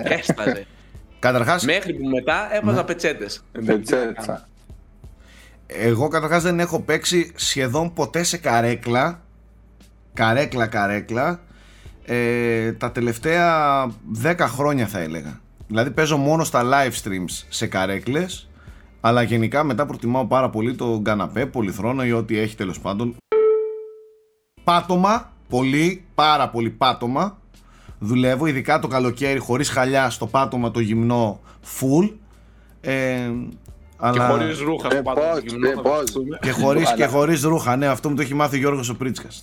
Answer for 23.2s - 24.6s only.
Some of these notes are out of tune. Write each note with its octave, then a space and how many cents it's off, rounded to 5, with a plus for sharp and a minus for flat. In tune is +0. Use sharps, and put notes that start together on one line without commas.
A4 -15